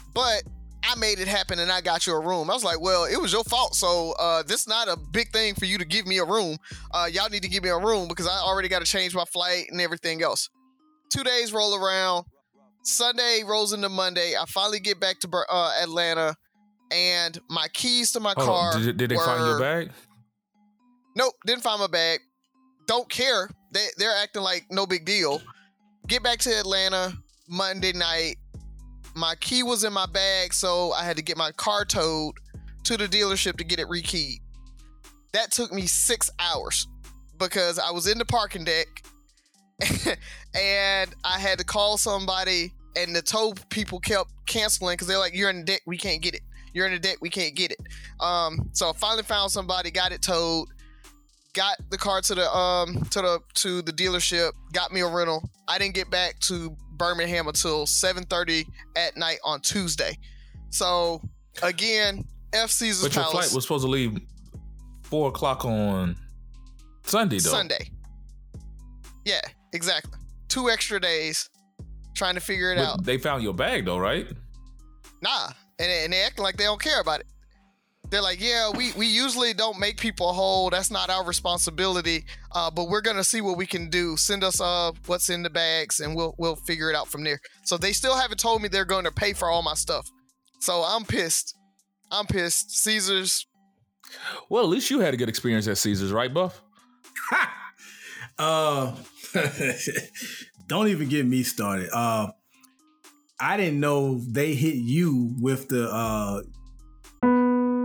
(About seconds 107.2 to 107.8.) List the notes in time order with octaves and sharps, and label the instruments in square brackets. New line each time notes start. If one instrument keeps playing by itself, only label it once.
[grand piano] B3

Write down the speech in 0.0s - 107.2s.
but I made it happen and I got you a room." I was like, "Well, it was your fault. So uh, this is not a big thing for you to give me a room. Uh, y'all need to give me a room because I already got to change my flight and everything else." Two days roll around. Sunday rolls into Monday. I finally get back to uh, Atlanta, and my keys to my Hold car. on. Did, did they find your bag? Nope, didn't find my bag. Don't care. They they're acting like no big deal. Get back to Atlanta Monday night. My key was in my bag, so I had to get my car towed to the dealership to get it rekeyed. That took me six hours because I was in the parking deck and I had to call somebody, and the tow people kept canceling because they're like, "You're in the deck, we can't get it. You're in the deck, we can't get it." Um, so I finally found somebody, got it towed, got the car to the um to the to the dealership, got me a rental. I didn't get back to Birmingham until 7:30 at night on Tuesday. So again, F Caesar's But your Palace flight was supposed to leave four o'clock on Sunday, though. Sunday. Yeah, exactly. Two extra days trying to figure it But out. they found your bag, though, right? Nah, and, and they acting like they don't care about it. They're like, yeah, we, we usually don't make people whole. That's not our responsibility. Uh, but we're gonna see what we can do. Send us uh what's in the bags, and we'll we'll figure it out from there. So they still haven't told me they're going to pay for all my stuff. So I'm pissed. I'm pissed. Caesars. Well, at least you had a good experience at Caesars, right, Buff? uh, don't even get me started. Uh, I didn't know they hit you with the uh,